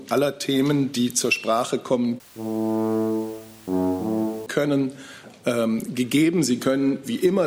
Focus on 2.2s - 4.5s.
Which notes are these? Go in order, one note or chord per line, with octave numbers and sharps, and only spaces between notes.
A2
F#2
A2